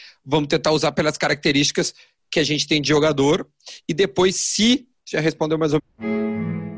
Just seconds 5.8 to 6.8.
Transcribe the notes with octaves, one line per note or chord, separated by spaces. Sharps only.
A2 F#3 A3 E4 G#4
G#2 E3 G#3